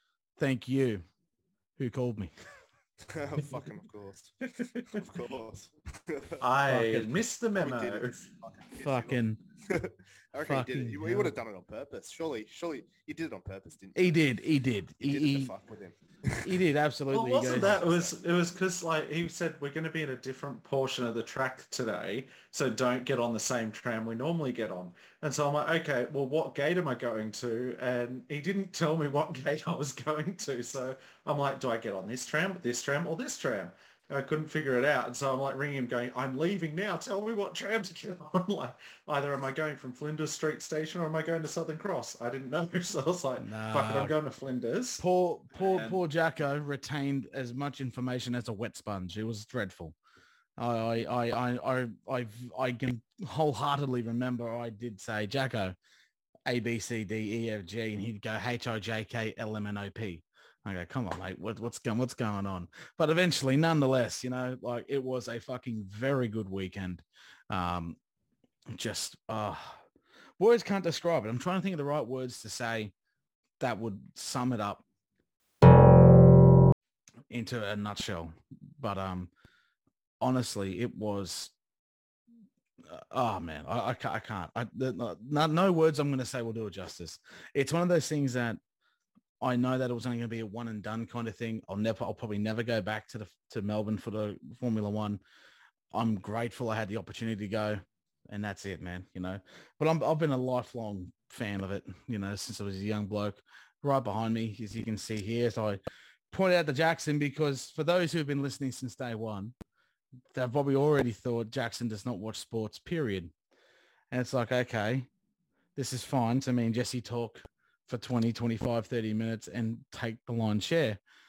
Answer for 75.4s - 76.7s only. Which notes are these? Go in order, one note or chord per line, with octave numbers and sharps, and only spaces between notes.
F1 G3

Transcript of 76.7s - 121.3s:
into a nutshell. But um, honestly, it was. Uh, oh man, I, I can't. I can't. No, no words I'm going to say will do it justice. It's one of those things that I know that it was only going to be a one and done kind of thing. I'll never. I'll probably never go back to the to Melbourne for the Formula One. I'm grateful I had the opportunity to go, and that's it, man. You know, but I'm, I've been a lifelong fan of it. You know, since I was a young bloke. Right behind me, as you can see here, so I point out to Jackson because for those who have been listening since day one, they've probably already thought Jackson does not watch sports, period. And it's like, okay, this is fine to me and Jesse talk for 20, 25, 30 minutes and take the lion's share.